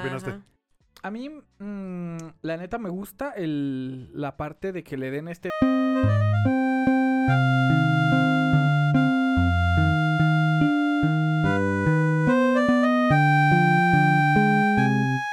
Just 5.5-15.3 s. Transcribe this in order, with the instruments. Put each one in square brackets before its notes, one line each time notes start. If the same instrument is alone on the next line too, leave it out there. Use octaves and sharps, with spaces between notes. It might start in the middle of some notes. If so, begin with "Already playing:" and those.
Already playing: [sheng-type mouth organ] D#5
[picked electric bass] C4
[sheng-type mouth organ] C5
[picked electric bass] G#2 [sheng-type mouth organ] D5
[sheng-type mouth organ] D#5
F5
[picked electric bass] C4 [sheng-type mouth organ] G5
[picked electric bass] C4
[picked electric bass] C3 [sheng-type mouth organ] F5
[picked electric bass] D#3
C4
D3
[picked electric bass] C4 [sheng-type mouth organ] F5
[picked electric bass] F2
D#3
D#3
D4
D#3
[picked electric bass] G2 [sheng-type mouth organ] B4
[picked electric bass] D#3
[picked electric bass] B3 [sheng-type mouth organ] C5
[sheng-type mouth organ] D5
[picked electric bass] B3
[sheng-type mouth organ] D#5
[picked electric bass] D3 [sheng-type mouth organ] G5
[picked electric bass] F3
D3
G#3
[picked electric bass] C3 [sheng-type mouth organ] G#5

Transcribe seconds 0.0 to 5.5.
opinaste? A mí, mm, la neta, me gusta el, la parte de que le den este